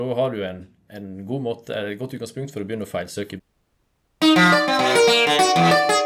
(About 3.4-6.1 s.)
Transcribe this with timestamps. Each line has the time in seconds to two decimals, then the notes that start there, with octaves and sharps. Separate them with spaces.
4.22 D#4
4.36 F3
4.52 D5
4.68 C4
4.79 B2
4.95 A#4
5.07 A#3
5.27 D3
5.39 F#4
5.56 E2
5.71 D5
5.89 G#4